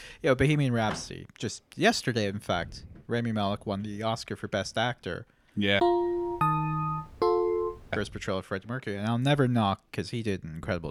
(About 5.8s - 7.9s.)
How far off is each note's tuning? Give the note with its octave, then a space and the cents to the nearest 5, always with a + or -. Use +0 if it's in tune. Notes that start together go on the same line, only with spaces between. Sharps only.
F4 +0 A#5 +15
D#3 +0 A5 +0 D#6 +0
F4 +30 A4 +0 C6 +0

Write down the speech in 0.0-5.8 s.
you know, Bohemian Rhapsody. Just yesterday, in fact, Rami Malek won the Oscar for Best Actor. Yeah.